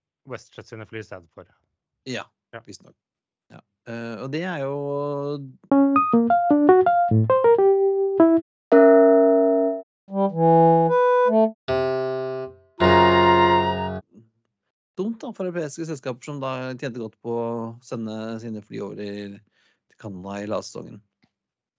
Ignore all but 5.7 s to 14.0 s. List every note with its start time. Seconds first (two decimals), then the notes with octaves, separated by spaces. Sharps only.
5.72 C#4
5.96 D#6
6.13 A#3
6.30 F5
6.51 D4
6.69 F#4
6.86 F5
7.11 A2
7.30 C5
7.44 A#4
7.58 G4
8.20 E4
8.72 C#4 A#4 E5
10.11 G3
10.32 E3
10.88 B4
11.28 A3
11.68 C3
12.81 F#2 C#3 C4 F4 G#4 A#5